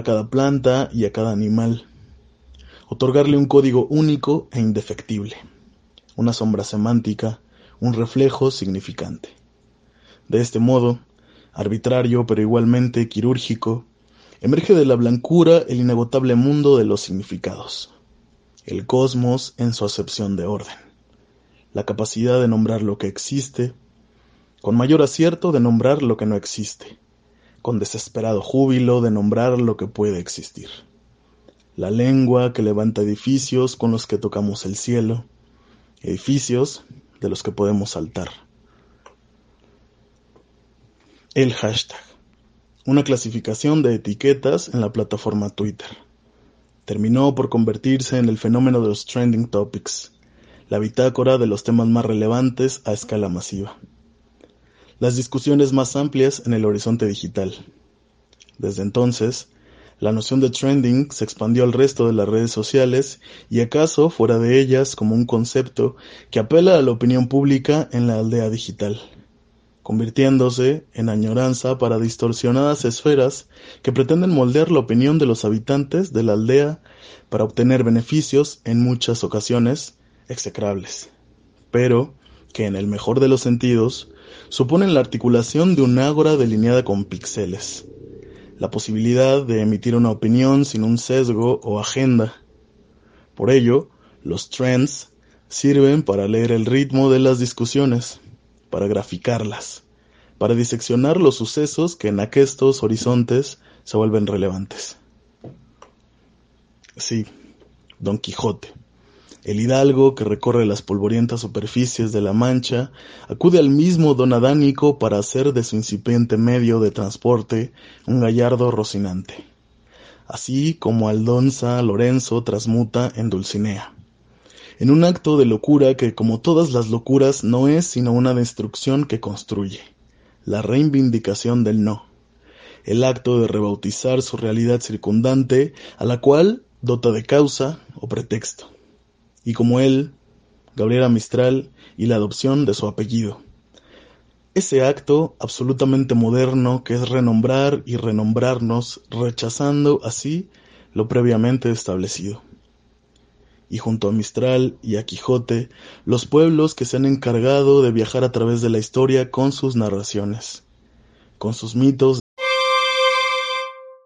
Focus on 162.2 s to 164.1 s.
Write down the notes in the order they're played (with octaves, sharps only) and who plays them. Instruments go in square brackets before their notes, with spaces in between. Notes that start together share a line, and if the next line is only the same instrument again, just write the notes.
[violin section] C5 D6